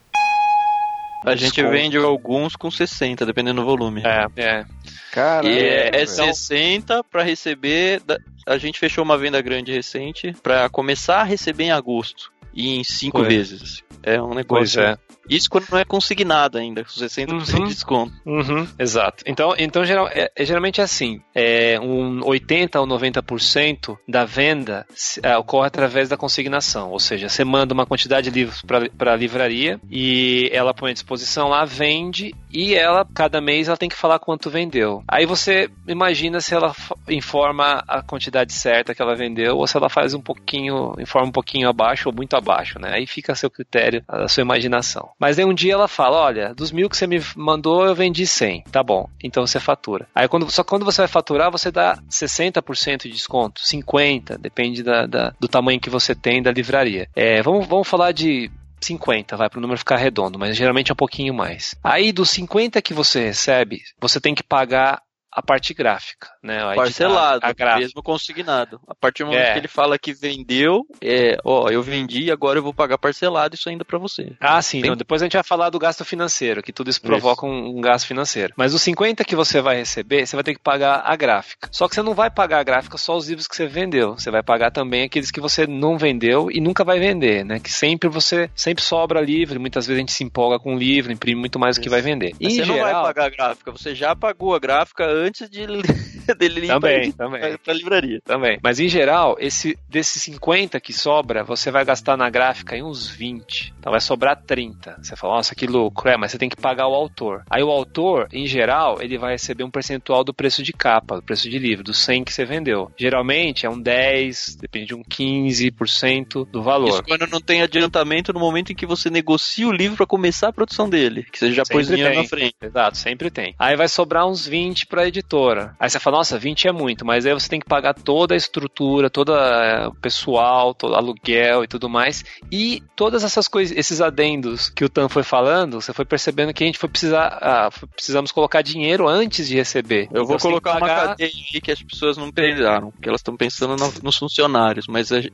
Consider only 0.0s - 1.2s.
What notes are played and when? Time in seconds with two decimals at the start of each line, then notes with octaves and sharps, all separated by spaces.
0.15 G#5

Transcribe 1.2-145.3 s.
de A gente desconto. vende alguns com 60, dependendo do volume. É, é. Caralho. E é, é velho. 60 pra receber. da- A gente fechou uma venda grande recente pra começar a receber em agosto. E em cinco Pois. vezes. É um Pois negócio. é. Isso quando não é consignado ainda, com 60% Uhum. de desconto. Uhum, exato. Então, então geral, é, é geralmente assim: é, um 80 ou 90% da venda se- é, ocorre através da consignação. Ou seja, você manda uma quantidade de livros para a livraria e ela põe à disposição lá, vende e ela, cada mês, ela tem que falar quanto vendeu. Aí você imagina se ela informa a quantidade certa que ela vendeu ou se ela faz um pouquinho, informa um pouquinho abaixo ou muito abaixo, né? Aí fica a seu critério, a sua imaginação. Mas aí um dia ela fala: olha, dos mil que você me mandou, eu vendi 100. Tá bom, então você fatura. Aí quando, só quando você vai faturar, você dá 60% de desconto, 50%, depende da, da- do tamanho que você tem da livraria. É, vamos, vamos falar de 50, vai para o número ficar redondo, mas geralmente é um pouquinho mais. Aí dos 50 que você recebe, você tem que pagar a parte gráfica, né? A Parcelado, a gráfica. mesmo consignado. A partir do momento É. que ele fala que vendeu, é, ó, eu vendi, agora eu vou pagar parcelado isso ainda pra você. Ah, sim. Tem- não, depois a gente vai falar do gasto financeiro, que tudo isso provoca um, um gasto financeiro. Mas os 50 que você vai receber, você vai ter que pagar a gráfica. Só que você não vai pagar a gráfica só os livros que você vendeu. Você vai pagar também aqueles que você não vendeu e nunca vai vender, né? Que sempre você sempre sobra livro. Muitas vezes a gente se empolga com o livro, imprime muito mais do que vai vender. Mas Em você não vai geral, pagar a gráfica, você já pagou a gráfica antes de dele ir pra, também, edi- também. pra, pra livraria. Também. Mas em geral, esse desses 50 que sobra, você vai gastar na gráfica em uns 20. Então vai sobrar 30. Você fala, nossa, que lucro. É, mas você tem que pagar o autor. Aí o autor, em geral, ele vai receber um percentual do preço de capa, do preço de livro, do 100 que você vendeu. Geralmente é um 10, depende de um 15% do valor. Isso quando não tem adiantamento no momento em que você negocia o livro pra começar a produção dele, que você já pôs Sempre dinheiro tem. na frente. Exato, sempre tem. Aí vai sobrar uns 20 pra editora. Aí você fala, nossa, 20 é muito, mas aí você tem que pagar toda a estrutura, todo eh, o pessoal, todo aluguel e tudo mais. E todas essas coisas, esses adendos que o Tan foi falando, você foi percebendo que a gente foi precisar, ah, precisamos colocar dinheiro antes de receber. Eu vou Então que colocar uma pagar- cadeia aí que as pessoas não pegaram, porque elas estão pensando no- nos funcionários, mas a,